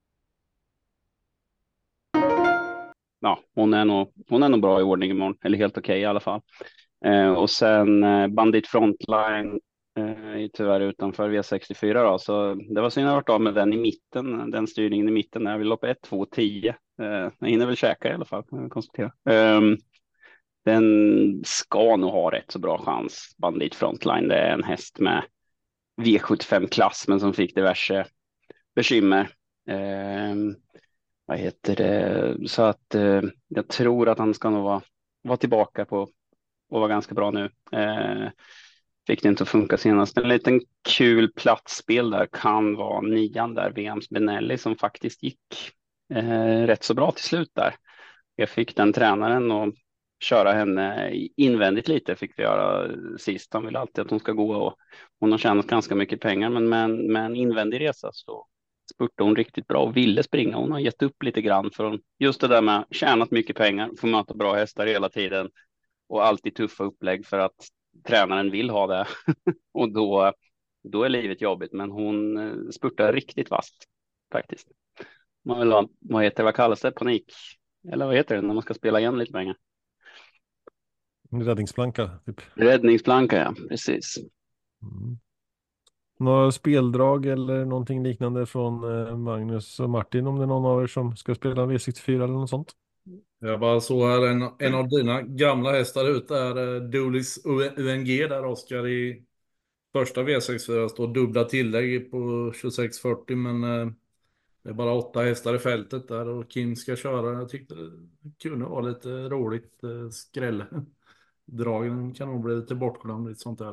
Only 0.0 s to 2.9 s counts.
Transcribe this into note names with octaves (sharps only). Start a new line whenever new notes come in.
D#4
C#4
A#4
F4
F5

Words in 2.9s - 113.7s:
ja hon, är nog, hon är nog bra i ordning imorgon, eller helt okej i alla fall. Eh, och sen eh, Bandit Frontline eh, är tyvärr utanför V64 då, så det var synd att jag varit av med den i mitten, den styrningen i mitten. Jag vill lopp 1, 2, 10. Eh, jag hinner väl käka i alla fall, kan jag konstatera. Um, den ska nog ha rätt så bra chans, Bandit Frontline. Det är en häst med V75-klass, men som fick diverse bekymmer. Eh, vad heter det? Så att eh, jag tror att han ska nog vara, vara tillbaka på och vara ganska bra nu. Eh, fick det inte att funka senast. En liten kul platsspel där kan vara nian där, VMs Benelli, som faktiskt gick eh, rätt så bra till slut där. Jag fick den tränaren och köra henne invändigt lite fick vi göra sist. Han vill alltid att hon ska gå och hon har tjänat ganska mycket pengar, men med, med en invändig resa så spurtade hon riktigt bra och ville springa. Hon har gett upp lite grann för just det där med tjänat mycket pengar, få möta bra hästar hela tiden och alltid tuffa upplägg för att tränaren vill ha det och då, då är livet jobbigt. Men hon eh, spurtar riktigt vasst faktiskt. Man vill ha, vad heter vad kallas det, panik? Eller vad heter det när man ska spela igen lite pengar? Räddningsplanka. Typ. Räddningsplanka, ja, precis. Mm. Några speldrag eller någonting liknande från eh, Magnus och Martin om det är någon av er som ska spela V64 eller något sånt? Jag bara så här, en, en av dina gamla hästar ute är eh, Dolis UNG där Oskar i första V64 står dubbla tillägg på 2640 men eh, det är bara åtta hästar i fältet där och Kim ska köra. Jag tyckte det kunde vara lite roligt eh, skrälldragen kan nog bli lite bortglömd i ett sånt här